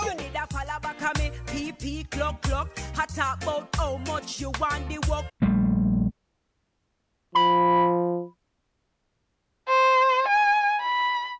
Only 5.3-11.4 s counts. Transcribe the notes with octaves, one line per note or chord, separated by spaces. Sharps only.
A#1 G3 A3
F3 B5
C5
G#5
B5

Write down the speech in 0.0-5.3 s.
You need a follow back on me, PP clock clock. I talk about how much you want the work.